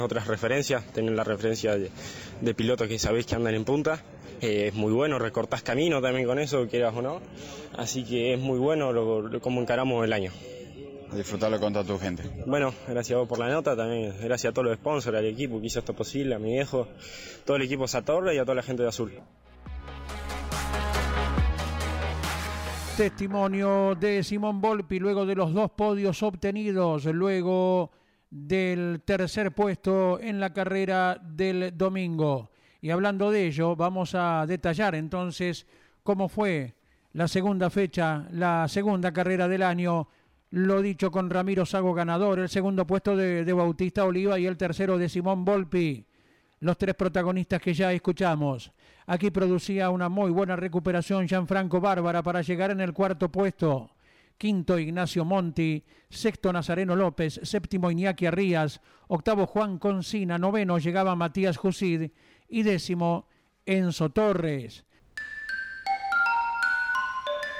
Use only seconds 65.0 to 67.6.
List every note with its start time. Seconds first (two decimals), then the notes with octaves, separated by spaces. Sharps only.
65.17 A6
65.49 G6
65.86 G5
66.12 F6
66.26 A#5
66.63 F#6
66.95 C6
67.27 D5
67.43 A6